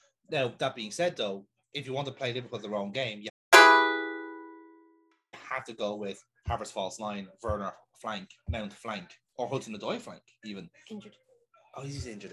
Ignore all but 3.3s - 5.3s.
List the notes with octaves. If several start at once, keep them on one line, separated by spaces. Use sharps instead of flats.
E4 G4 G#4 B4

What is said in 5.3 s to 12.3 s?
have to go with Havertz false line, Werner flank, Mount flank, or Hudson Odoi flank, even. Injured. Oh, he's injured.